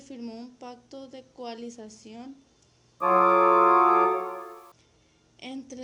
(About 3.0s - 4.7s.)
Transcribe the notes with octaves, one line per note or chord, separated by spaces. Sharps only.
F#3 F4 A4 C#5 D6 D#6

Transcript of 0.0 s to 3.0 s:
firmó un pacto de coalización